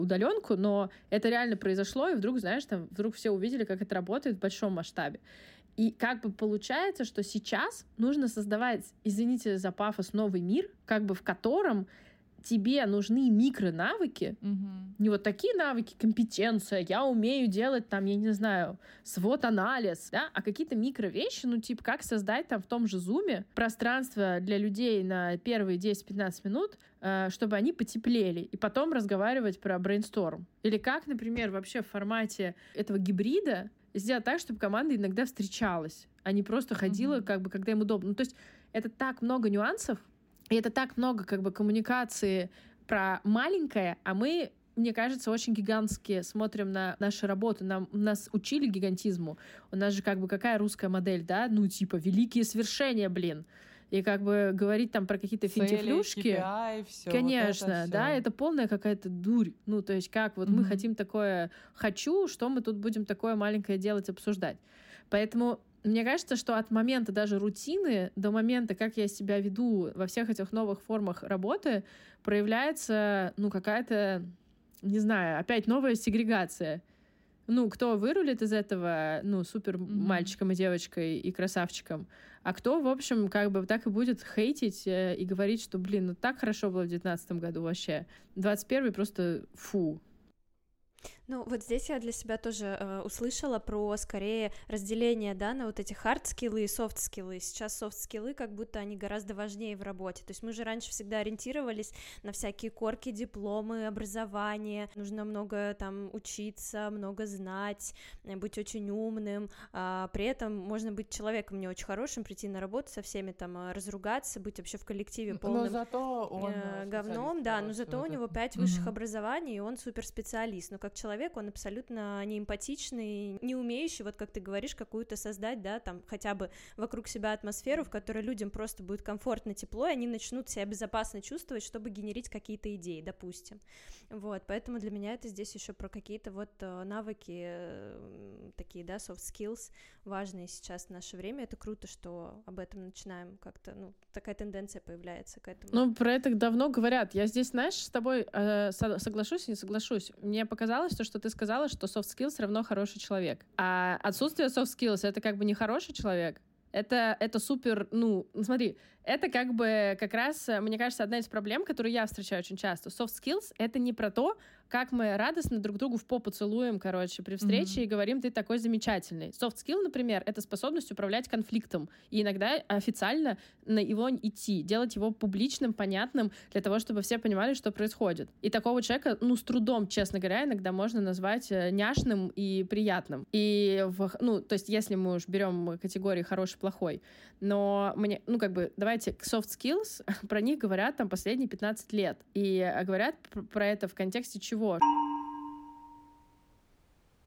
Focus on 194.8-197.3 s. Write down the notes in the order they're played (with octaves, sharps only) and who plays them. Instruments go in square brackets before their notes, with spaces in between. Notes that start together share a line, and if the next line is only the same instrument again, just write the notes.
[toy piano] D4 A#5 C6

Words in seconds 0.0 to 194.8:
удаленку, но это реально произошло, и вдруг, знаешь, там вдруг все увидели, как это работает в большом масштабе. И как бы получается, что сейчас нужно создавать, извините за пафос, новый мир, как бы в котором тебе нужны микронавыки, Угу. не вот такие навыки, компетенция, я умею делать там, я не знаю, свод-анализ, да, а какие-то микровещи, ну, типа, как создать там в том же зуме пространство для людей на первые 10-15 минут, э, чтобы они потеплели, и потом разговаривать про брейнсторм. Или как, например, вообще в формате этого гибрида сделать так, чтобы команда иногда встречалась, а не просто ходила, Мгм. как бы, когда им удобно. Ну, то есть это так много нюансов, и это так много как бы коммуникации про маленькое, а мы, мне кажется, очень гигантские смотрим на наши работы. Нам, нас учили гигантизму. У нас же как бы какая русская модель, да? Ну, типа, великие свершения, блин. И как бы говорить там про какие-то финтифлюшки. все. Конечно, да, это полная какая-то дурь. Ну, то есть как вот мы Мгм. хотим такое «хочу», что мы тут будем такое маленькое делать, обсуждать. Поэтому мне кажется, что от момента даже рутины до момента, как я себя веду во всех этих новых формах работы, проявляется, ну, какая-то, не знаю, опять новая сегрегация. Ну, кто вырулит из этого, ну, супер мальчиком и девочкой и красавчиком, а кто, в общем, как бы так и будет хейтить э, и говорить, что, блин, ну так хорошо было в девятнадцатом году вообще. 21 просто фу. Ну, вот здесь я для себя тоже э, услышала про скорее разделение, да, на вот эти хард-скиллы и софт-скиллы. Сейчас софт-скиллы как будто они гораздо важнее в работе. То есть мы же раньше всегда ориентировались на всякие корки, дипломы, образование. Нужно много там учиться, много знать, э, быть очень умным. А, при этом можно быть человеком не очень хорошим, прийти на работу со всеми там э, разругаться, быть вообще в коллективе Но полным зато он э, э, говном, да, но зато у него пять высших Мгм. образований, и он суперспециалист. Но как человек он абсолютно не эмпатичный, не умеющий, вот как ты говоришь, какую-то создать, да, там хотя бы вокруг себя атмосферу, в которой людям просто будет комфортно, тепло, и они начнут себя безопасно чувствовать, чтобы генерить какие-то идеи, допустим. Вот, поэтому для меня это здесь еще про какие-то вот э, навыки, э, такие, да, soft skills, важные сейчас в наше время. Это круто, что об этом начинаем как-то, ну, такая тенденция появляется к этому. Ну, про это давно говорят. Я здесь, знаешь, с тобой э, со- соглашусь и не соглашусь. Мне показалось то, что ты сказала, что soft skills равно хороший человек. А отсутствие soft skills— это как бы не хороший человек. Это, это супер, ну, смотри, это как бы как раз, э, мне кажется, одна из проблем, которую я встречаю очень часто. Soft skills— это не про то, как мы радостно друг другу в попу целуем, короче, при встрече Мгм. и говорим, ты такой замечательный. Soft skill, например, это способность управлять конфликтом и иногда официально на его идти, делать его публичным, понятным, для того, чтобы все понимали, что происходит. И такого человека, ну, с трудом, честно говоря, иногда можно назвать э, няшным и приятным. И, в, ну, то есть, если мы уж берем категории хороший-плохой, но мне, ну, как бы, давайте, soft skills, про них говорят там последние 15 лет. И э, говорят пр- про это в контексте чего?